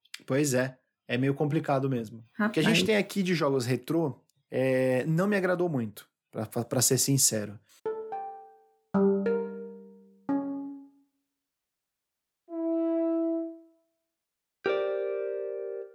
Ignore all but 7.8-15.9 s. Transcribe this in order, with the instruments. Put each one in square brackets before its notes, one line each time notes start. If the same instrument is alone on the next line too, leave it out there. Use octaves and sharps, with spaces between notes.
[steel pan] A4
G5
G3
A#4
C#4
[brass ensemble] E4
[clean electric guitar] G4 A#4 C5 D5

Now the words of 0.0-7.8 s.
Pois é. É meio complicado mesmo. Rapaz. O que a gente tem aqui de jogos retrô é, não me agradou muito, para ser sincero.